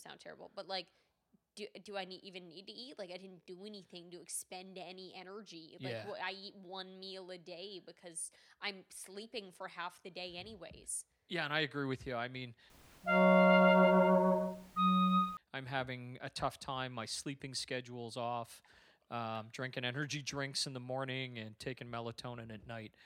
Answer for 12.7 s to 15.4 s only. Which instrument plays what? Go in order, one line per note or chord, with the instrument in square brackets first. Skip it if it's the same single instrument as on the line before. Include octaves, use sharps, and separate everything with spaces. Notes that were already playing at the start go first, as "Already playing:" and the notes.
[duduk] F#3 [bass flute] D#5 [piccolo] F5
[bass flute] F#3 [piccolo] D#6